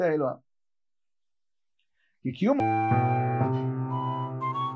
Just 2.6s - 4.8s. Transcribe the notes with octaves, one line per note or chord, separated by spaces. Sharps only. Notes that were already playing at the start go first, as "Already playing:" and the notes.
Already playing: A2 G5
B2
C3
B5
C6
C#6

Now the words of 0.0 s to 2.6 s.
האלוה. כי קיום